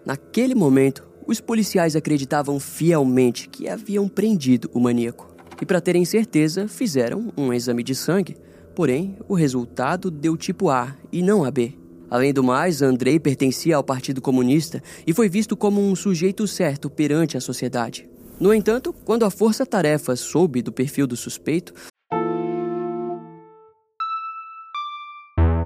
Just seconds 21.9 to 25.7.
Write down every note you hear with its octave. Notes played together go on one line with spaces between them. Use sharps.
E3 A#3 F4 A4
E6
D6
E2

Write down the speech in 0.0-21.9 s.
Naquele momento, os policiais acreditavam fielmente que haviam prendido o maníaco. E para terem certeza, fizeram um exame de sangue. Porém, o resultado deu tipo A e não AB. Além do mais, Andrei pertencia ao Partido Comunista e foi visto como um sujeito certo perante a sociedade. No entanto, quando a força-tarefa soube do perfil do suspeito,